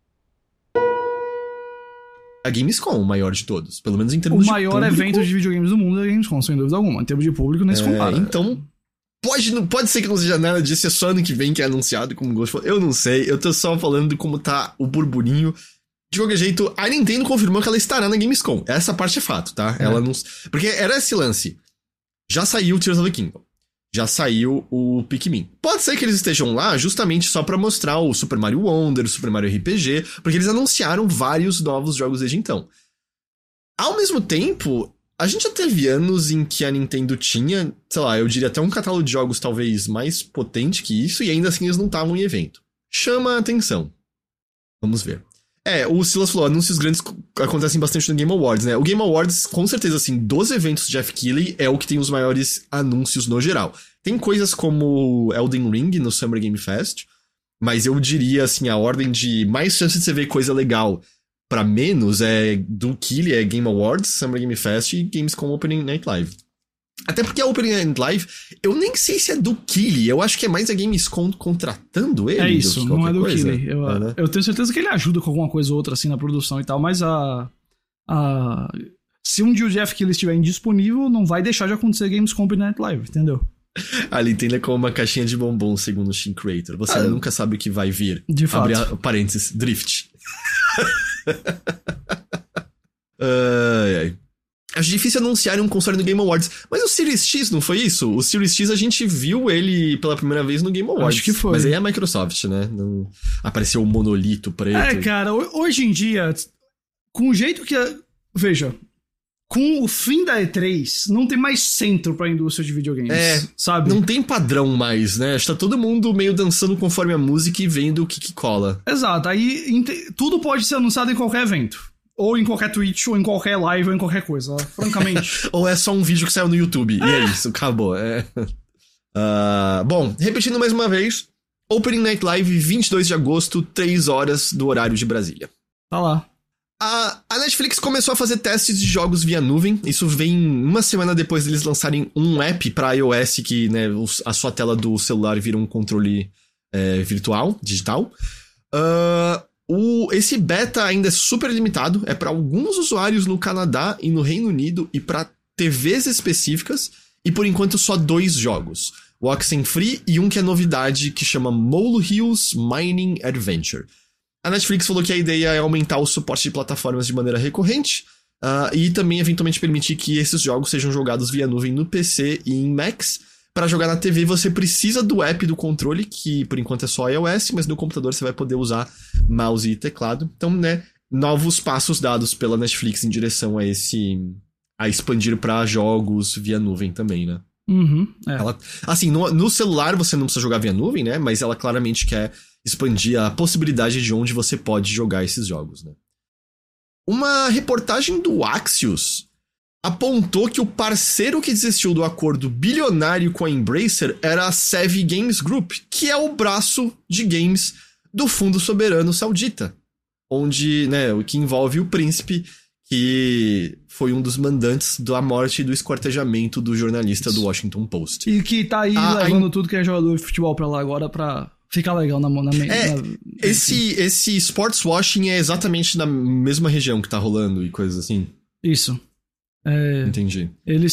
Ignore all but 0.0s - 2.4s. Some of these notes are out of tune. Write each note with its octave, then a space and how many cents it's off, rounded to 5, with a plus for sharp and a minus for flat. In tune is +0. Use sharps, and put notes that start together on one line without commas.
B4 -35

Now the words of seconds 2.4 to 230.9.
a Gamescom o maior de todos, pelo menos em termos O de maior público. evento de videogames do mundo é a Gamescom, sem dúvida alguma. Em termos de público, nem se É, compara. então, pode, não- pode ser que não seja nada disso, é só ano que vem que é anunciado, como o Ghost falou. Eu não sei, eu tô só falando de como tá o burburinho. De qualquer jeito, a Nintendo confirmou que ela estará na Gamescom. Essa parte é fato, tá? É. Ela não. Porque era esse lance. Já saiu o Tears of the Kingdom. Já saiu o Pikmin. Pode ser que eles estejam lá justamente só pra mostrar o Super Mario Wonder, o Super Mario RPG, porque eles anunciaram vários novos jogos desde então. Ao mesmo tempo, a gente já teve anos em que a Nintendo tinha, sei lá, eu diria até um catálogo de jogos talvez mais potente que isso, e ainda assim eles não estavam em evento. Chama a atenção. Vamos ver. É, o Silas falou, anúncios grandes co- acontecem bastante no Game Awards, né? O Game Awards, com certeza, assim, dos eventos de Jeff Keighley, é o que tem os maiores anúncios no geral. Tem coisas como Elden Ring no Summer Game Fest, mas eu diria, assim, a ordem de mais chance de você ver coisa legal pra menos é do Keighley, é Game Awards, Summer Game Fest e Gamescom Opening Night Live. Até porque a Opening Night Live, eu nem sei se é do Keighley, eu acho que é mais a Gamescom contratando ele. É isso, não é do coisa. Killy. Eu, É, né? eu tenho certeza que ele ajuda com alguma coisa ou outra, assim, na produção e tal, mas a. a se um dia o Jeff Keighley estiver indisponível, não vai deixar de acontecer Gamescom Open Night Live, entendeu? A Nintendo é como uma caixinha de bombom, segundo o Shin Creator. Você Ah, nunca sabe o que vai vir. De fato. Abre a- parênteses, drift. ai, ai. Acho difícil anunciar um console no Game Awards. Mas o Series X não foi isso? O Series X a gente viu ele pela primeira vez no Game Awards. Acho que foi. Mas aí é a Microsoft, né? Não... Apareceu o monolito preto. É, cara, ho- hoje em dia, com o jeito que. A... Veja, com o fim da E3, não tem mais centro pra indústria de videogames. É, sabe? Não tem padrão mais, né? Está todo mundo meio dançando conforme a música e vendo o que, que cola. Exato, aí tudo pode ser anunciado em qualquer evento. Ou em qualquer Twitch, ou em qualquer live, ou em qualquer coisa. Francamente. Ou é só um vídeo que saiu no YouTube. E é isso, acabou. É. Ah, bom, repetindo mais uma vez. Opening Night Live, 22 de agosto, 3 horas do horário de Brasília. tá lá. A, a Netflix começou a fazer testes de jogos via nuvem. Isso vem uma semana depois deles lançarem um app para iOS que né, a sua tela do celular vira um controle é, virtual, digital. Ah, o, esse beta ainda é super limitado. É para alguns usuários no Canadá e no Reino Unido e para TVs específicas. E por enquanto só dois jogos. O Oxenfree e um que é novidade que chama Molehills Mining Adventure. A Netflix falou que a ideia é aumentar o suporte de plataformas de maneira recorrente ah, e também eventualmente permitir que esses jogos sejam jogados via nuvem no PC e em Macs. Para jogar na TV você precisa do app do controle, que por enquanto é só iOS, mas no computador você vai poder usar mouse e teclado. Então, né, novos passos dados pela Netflix em direção a esse a expandir para jogos via nuvem também, né? Uhum, é. Ela, assim, no, no celular você não precisa jogar via nuvem, né? Mas ela claramente quer expandir a possibilidade de onde você pode jogar esses jogos, né? Uma reportagem do Axios apontou que o parceiro que desistiu do acordo bilionário com a Embracer era a Sevi Games Group, que é o braço de games do Fundo Soberano Saudita, onde, né, o que envolve o príncipe que foi um dos mandantes da morte e do esquartejamento do jornalista do Washington Post. E que tá aí A- a levando tudo que é jogador de futebol pra lá agora pra ficar legal na mão. Na, É, na- Esse, esse sports washing é exatamente na mesma região que tá rolando e coisas assim. Isso. É, Entendi. eles